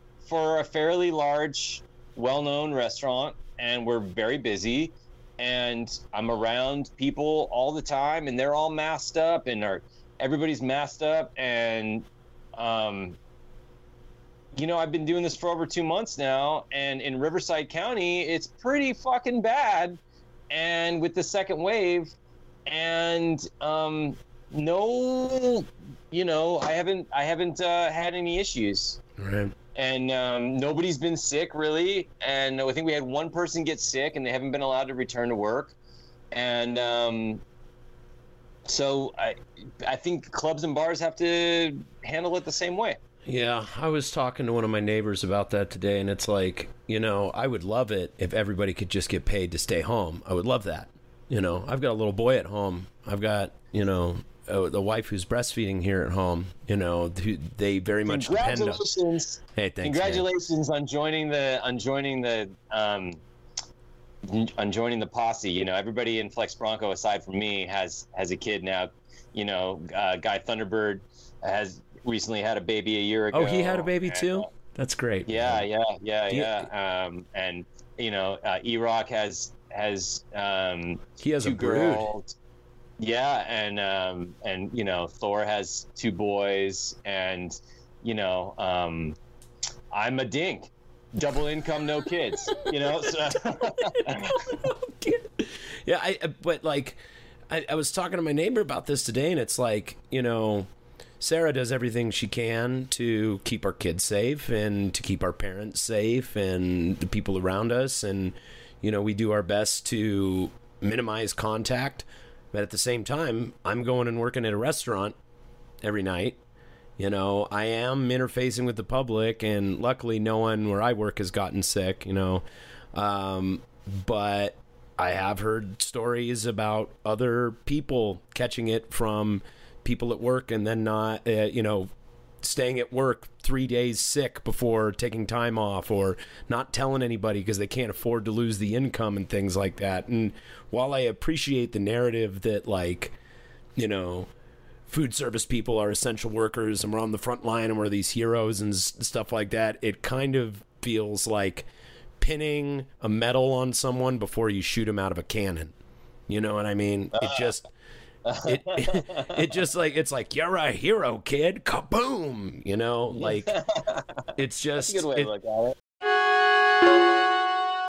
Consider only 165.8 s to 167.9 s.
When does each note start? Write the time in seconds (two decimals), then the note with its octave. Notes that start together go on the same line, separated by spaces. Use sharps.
166.03 F#4 G#4
166.82 F4 C#5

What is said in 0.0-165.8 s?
for a fairly large, well-known restaurant, and we're very busy. and I'm around people all the time, and they're all masked up, and are everybody's masked up, and um, you know, I've been doing this for over two months now, and in Riverside County, it's pretty fucking bad, and with the second wave, and um, no, you know, I haven't, I haven't uh, had any issues Right. and um, nobody's been sick really. And I think we had one person get sick, and they haven't been allowed to return to work. And um, so I, I think clubs and bars have to handle it the same way. Yeah, I was talking to one of my neighbors about that today, and it's like, you know, I would love it if everybody could just get paid to stay home. I would love that. You know, I've got a little boy at home. I've got, you know, the wife who's breastfeeding here at home. You know, who- they very much depend on. Congratulations! Hey, thanks. man. Congratulations on joining the on joining the um, on joining the posse. You know, everybody in Flexx Bronco, aside from me, has has a kid now. You know, uh, Guy Thunderbird has recently had a baby a year ago. Oh, he had a baby too. uh, That's great. yeah, yeah, yeah, Do you- yeah. Um, and you know, uh, E Rock has has um, He has a two brood. girls. Yeah, and um, and you know, Thor has two boys, and you know, um, I'm a dink, double income, no kids. You know, so yeah, I I- but like I, I was talking to my neighbor about this today, and it's like you know, Sarah does everything she can to keep our kids safe and to keep our parents safe and the people around us, and you know, we do our best to minimize contact, but at the same time, I'm going and working at a restaurant every night. You know, I am interfacing with the public, and luckily, no one where I work has gotten sick. You know, um, but I have heard stories about other people catching it from people at work, and then not, uh, you know, staying at work three days sick before taking time off, or not telling anybody because they can't afford to lose the income and things like that. And while I appreciate the narrative that, like, you know, food service people are essential workers and we're on the front line and we're these heroes and s- stuff like that, it kind of feels like pinning a medal on someone before you shoot him out of a cannon. You know what I mean? It just it, it just like it's like you're a hero, kid. Kaboom! You know, like it's just it- to look at it.